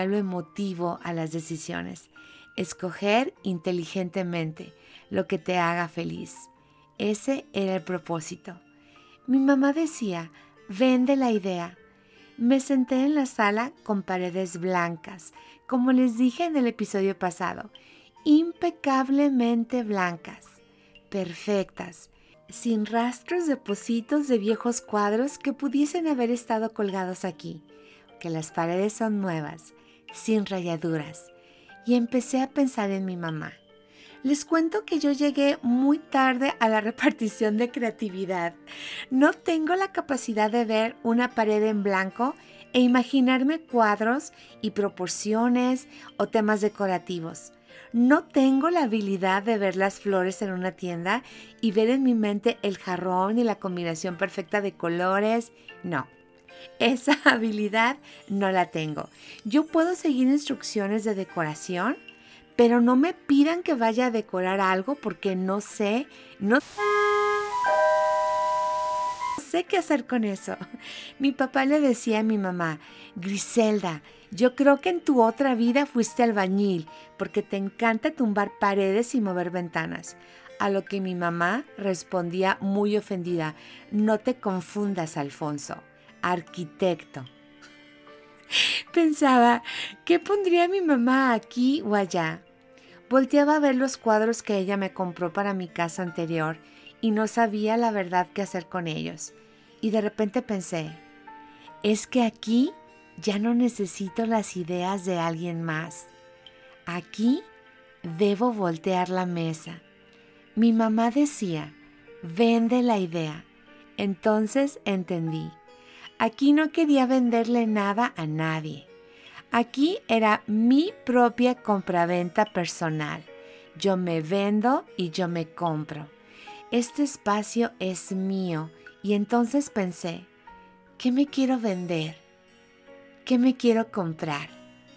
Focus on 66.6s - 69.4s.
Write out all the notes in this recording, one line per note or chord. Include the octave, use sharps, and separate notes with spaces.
G#4 G#5 C6
B5
D#5 G5 G6
B5 C6